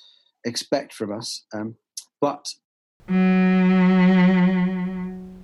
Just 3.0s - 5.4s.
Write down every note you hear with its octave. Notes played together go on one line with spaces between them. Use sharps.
F#3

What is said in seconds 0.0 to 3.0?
expect from us. Um, but